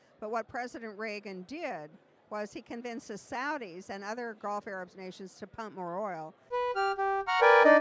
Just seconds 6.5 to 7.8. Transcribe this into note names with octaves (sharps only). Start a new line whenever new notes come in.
B4
G4 F6
G4
F#5 A#5 C#6 F6
A#4 B4 D5 G5 G#5
D4 D#4 D5 D#5